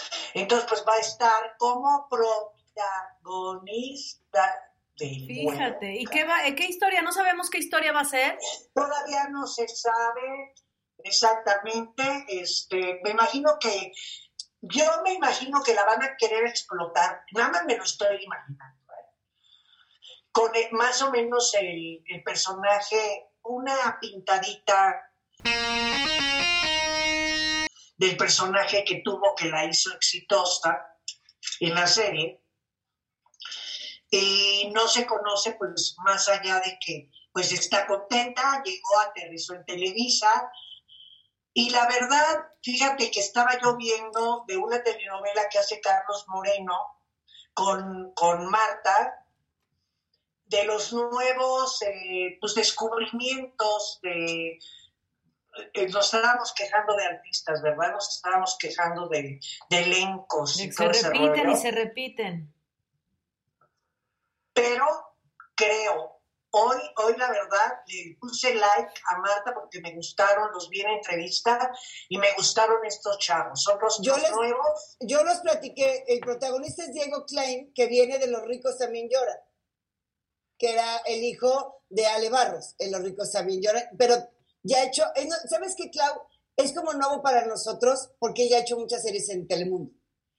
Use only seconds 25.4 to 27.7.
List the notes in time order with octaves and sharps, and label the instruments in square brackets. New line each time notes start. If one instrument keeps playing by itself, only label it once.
[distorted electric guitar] A#3
C#4
D#4
C#4
F4
D#4